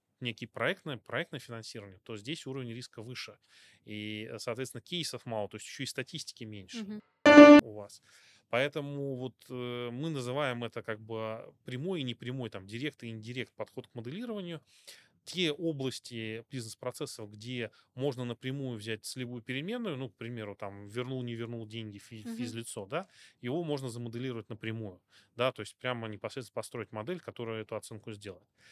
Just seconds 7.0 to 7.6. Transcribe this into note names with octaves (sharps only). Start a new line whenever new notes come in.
D4 D5
D4 D5